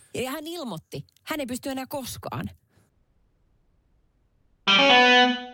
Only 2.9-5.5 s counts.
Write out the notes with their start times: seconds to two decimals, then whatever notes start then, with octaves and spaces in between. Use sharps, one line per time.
4.68 G3
4.79 C#4
4.90 B3